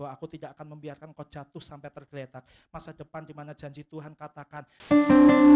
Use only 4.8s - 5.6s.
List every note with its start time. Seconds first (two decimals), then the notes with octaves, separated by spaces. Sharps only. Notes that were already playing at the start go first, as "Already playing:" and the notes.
4.91 D4
5.09 C4
5.29 D4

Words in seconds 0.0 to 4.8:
bahwa aku tidak akan membiarkan kau jatuh sampai tergeletak, masa depan di mana janji Tuhan katakan